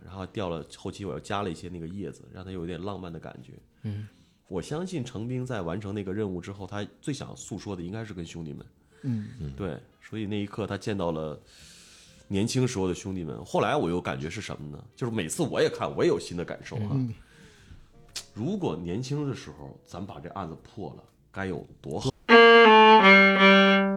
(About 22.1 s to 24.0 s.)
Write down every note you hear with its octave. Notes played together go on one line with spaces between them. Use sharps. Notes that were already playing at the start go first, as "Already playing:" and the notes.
A#3
A3
G3
G3